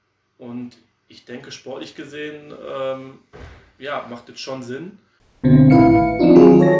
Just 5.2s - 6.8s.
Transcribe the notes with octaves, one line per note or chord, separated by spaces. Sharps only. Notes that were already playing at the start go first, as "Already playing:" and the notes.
C#2 B2 D3 C4
G#1 A2 E4 B4 F5 C#7
F3 C4 D4 D#4 F4
D#3 F#3 F4 G#4
A4 C#5 A#6